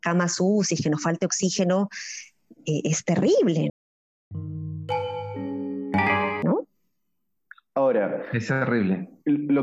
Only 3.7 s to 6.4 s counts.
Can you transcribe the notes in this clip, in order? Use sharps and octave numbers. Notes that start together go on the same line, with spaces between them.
G2 D#3
G#2 B4 G#5 A5
G3 C#4 G#4
G2 G4 G#5 A#5
G#4 D5 A#5 C6 G#6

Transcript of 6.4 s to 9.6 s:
¿no? Ahora. Es terrible. Lo